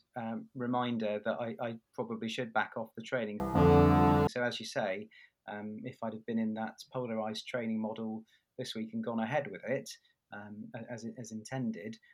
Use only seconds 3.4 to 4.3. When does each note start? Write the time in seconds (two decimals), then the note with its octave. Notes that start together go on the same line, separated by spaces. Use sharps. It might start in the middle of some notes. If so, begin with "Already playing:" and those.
Already playing: C2 E3
3.55 F2 D3
3.96 F3